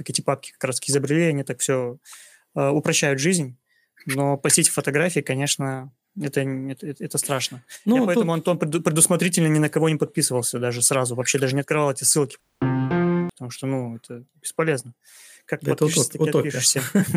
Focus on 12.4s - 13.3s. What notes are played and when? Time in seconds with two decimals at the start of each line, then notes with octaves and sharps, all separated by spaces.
12.62 C3
12.91 F3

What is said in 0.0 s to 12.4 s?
как эти папки как раз изобрели, они так все э, упрощают жизнь. Но постить фотографии, конечно, это, это, это страшно. Ну, Я тут... поэтому Антон предусмотрительно ни на кого не подписывался даже сразу. Вообще даже не открывал эти ссылки,